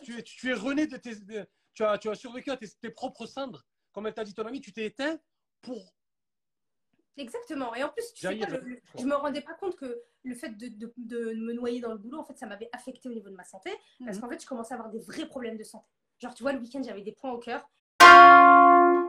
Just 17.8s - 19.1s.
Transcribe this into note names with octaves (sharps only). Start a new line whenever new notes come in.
C#4 F4 F6 G6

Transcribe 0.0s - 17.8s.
Tu, es, tu es rené de tes. Tu, as, tu as survécu à tes, tes propres cendres. Comme elle t'a dit ton ami, tu t'es éteint pour. Exactement. Et en plus, tu sais je me rendais pas compte que le fait de, de- de me noyer dans le boulot, en fait, ça m'avait affecté au niveau de ma santé. Parce Mhm. qu'en fait, je commençais à avoir des vrais problèmes de santé. Genre, tu vois, le week-end, j'avais des points au cœur.